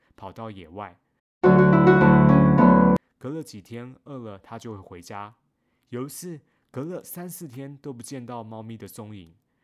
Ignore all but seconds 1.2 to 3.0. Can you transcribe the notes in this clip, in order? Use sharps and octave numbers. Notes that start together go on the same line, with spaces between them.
D2 D3 F#3 F#4
F#4
E4
F#4
D2 D3 F#3 E4
C#4
D2 D3 F#3 B3